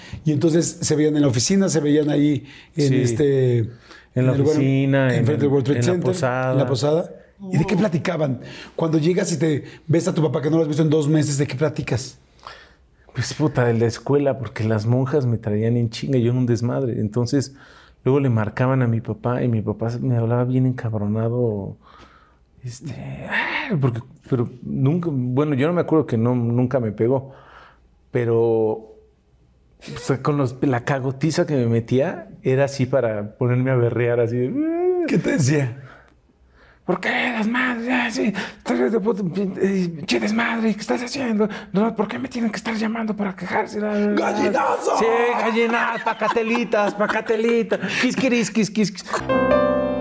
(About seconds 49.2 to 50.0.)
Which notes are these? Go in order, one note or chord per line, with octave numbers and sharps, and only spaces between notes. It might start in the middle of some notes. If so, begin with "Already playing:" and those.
Already playing: C2
C3 G3 B3 C5
D5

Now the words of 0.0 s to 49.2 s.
Y entonces se veían en la oficina, se veían ahí en Sí. este... En la el lugar- oficina, en enfrente del el- World Trade en la Center, posada. En la posada. ¿Y de qué platicaban? Cuando llegas y te ves a tu papá que no lo has visto en dos meses, ¿de qué platicas? Pues puta, de la escuela, porque las monjas me traían en chinga, yo en un desmadre. Entonces, luego le marcaban a mi papá y mi papá me hablaba bien encabronado. Este, "Ah", porque, pero nunca, bueno, yo no me acuerdo que no, nunca me pegó, pero con los- la cagotiza que me metía era así para ponerme a berrear así. ¿Qué te decía? ¿Por qué las madres? Ah, sí, eh, che desmadre, ¿qué estás haciendo? No, ¿por qué me tienen que estar llamando para quejarse? ¡Gallinazo! Sí, gallinadas, pacatelitas, pacatelitas, quisquiris, quis, quis, quis.